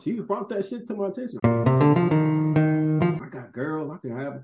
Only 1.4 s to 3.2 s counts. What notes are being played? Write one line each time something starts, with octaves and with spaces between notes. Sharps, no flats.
A#2
C3
D3
F3
D#3
D#3
F3